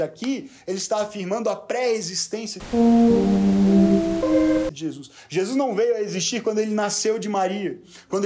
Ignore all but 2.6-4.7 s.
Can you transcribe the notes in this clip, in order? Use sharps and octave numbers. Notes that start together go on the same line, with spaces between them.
A#3
G2 G3
E4
D#4 C5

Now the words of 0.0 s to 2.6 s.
aqui ele está afirmando a pré-existência